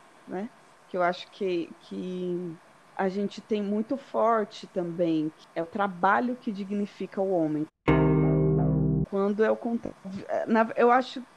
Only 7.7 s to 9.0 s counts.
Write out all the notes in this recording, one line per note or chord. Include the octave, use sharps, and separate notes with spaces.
C2 C3 D#3
C2
C2